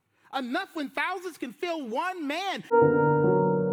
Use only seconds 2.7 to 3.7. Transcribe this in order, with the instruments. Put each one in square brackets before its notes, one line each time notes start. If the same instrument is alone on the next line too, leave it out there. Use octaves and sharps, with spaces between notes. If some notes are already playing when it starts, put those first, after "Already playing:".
Already playing: [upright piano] B3 D4 [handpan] A#4
[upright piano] D3
F#3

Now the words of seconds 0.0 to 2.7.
Enough when thousands can fill one man.